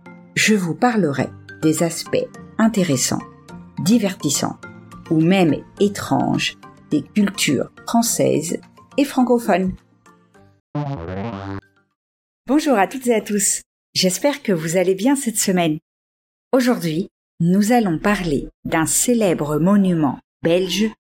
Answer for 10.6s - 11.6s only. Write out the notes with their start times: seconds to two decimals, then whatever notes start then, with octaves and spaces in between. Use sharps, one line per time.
10.75 D3
10.86 C#3
10.97 E2
11.08 F#2
11.16 G2
11.23 A#2
11.32 G2